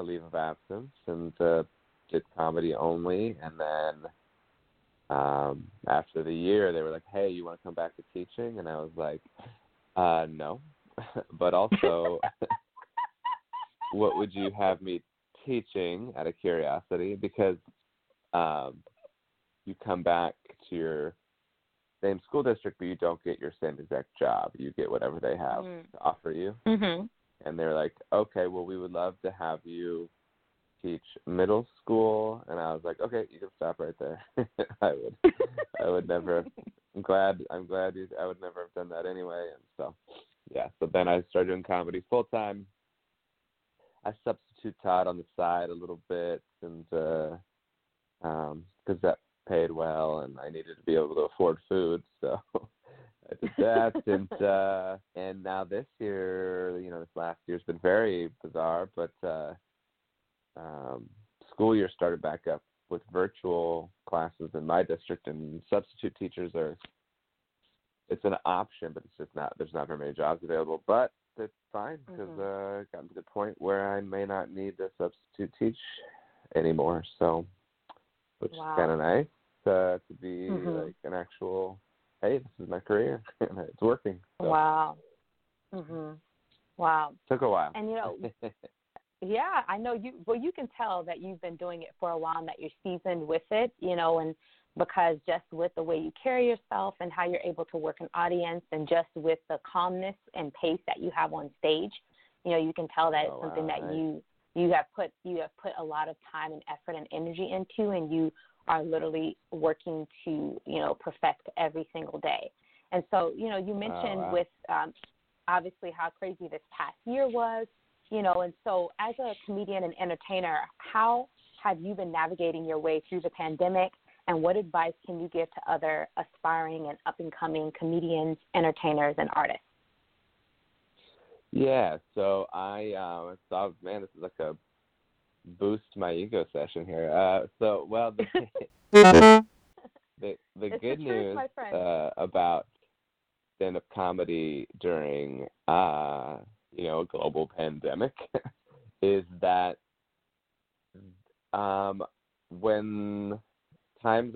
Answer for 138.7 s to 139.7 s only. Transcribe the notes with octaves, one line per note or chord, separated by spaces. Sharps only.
G#3
F#3
E2
A3